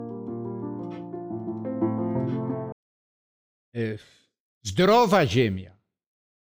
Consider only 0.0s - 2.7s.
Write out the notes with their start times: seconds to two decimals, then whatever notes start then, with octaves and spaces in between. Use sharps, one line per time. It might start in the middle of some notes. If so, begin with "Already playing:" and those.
Already playing: A#2 A#3 D4
0.10 G3
0.28 A#2
0.45 G3
0.62 D4
0.79 F3
0.96 F3
1.13 F4
1.30 A2
1.47 A2
1.65 C4
1.82 A2
1.98 F3
2.15 C3
2.32 A3
2.50 A3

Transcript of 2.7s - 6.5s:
Y, zdrowa ziemia.